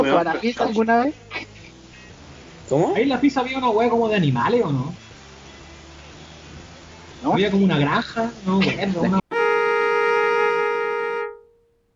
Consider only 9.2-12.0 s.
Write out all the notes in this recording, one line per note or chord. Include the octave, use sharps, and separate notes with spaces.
G#4 A#4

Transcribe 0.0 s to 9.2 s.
fue a la FISA alguna vez? ¿Cómo? Ahí en la pizza había una wea como de animales, ¿o no? ¿No? Había como una granja, no, una